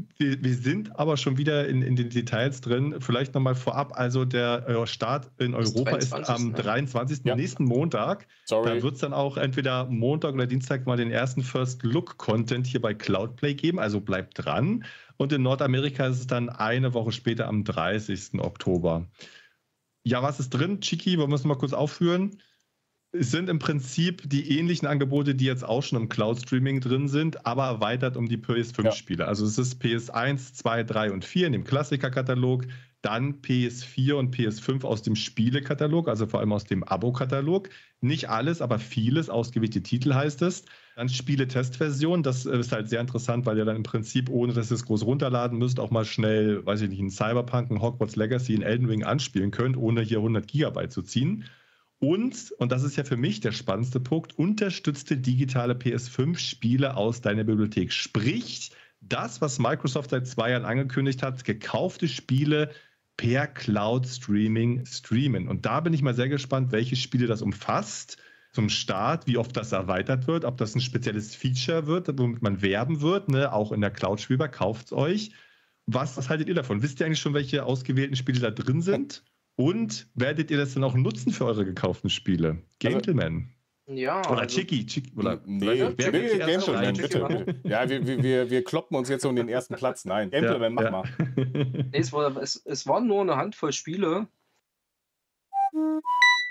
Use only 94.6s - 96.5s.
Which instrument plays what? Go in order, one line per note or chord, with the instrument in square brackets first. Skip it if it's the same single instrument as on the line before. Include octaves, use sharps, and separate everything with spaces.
[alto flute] G5
D#4
B5
[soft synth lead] B6